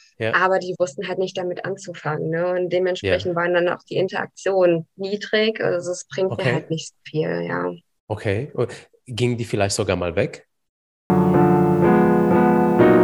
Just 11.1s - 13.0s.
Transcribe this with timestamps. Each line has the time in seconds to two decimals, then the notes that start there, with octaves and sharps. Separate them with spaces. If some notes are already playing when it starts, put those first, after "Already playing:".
Already playing: F#2 D3 F3
11.34 F#2 D3 F3
11.82 F3 G#3 B3
12.31 F3 G#3 B3
12.79 A#2 F#3 B3 D#4 F#4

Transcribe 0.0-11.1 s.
Ja. Aber die wussten halt nicht damit anzufangen. Ne? Und dementsprechend ja. waren dann auch die Interaktionen niedrig. Also es bringt okay. mir halt nicht so viel, ja. Okay. Ging die vielleicht sogar mal weg?